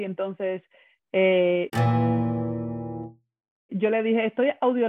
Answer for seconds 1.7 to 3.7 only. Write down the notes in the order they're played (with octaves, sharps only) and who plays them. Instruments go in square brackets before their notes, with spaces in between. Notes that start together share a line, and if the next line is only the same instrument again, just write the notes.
[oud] D#2 A#2 E3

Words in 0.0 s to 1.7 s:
y entonces eh,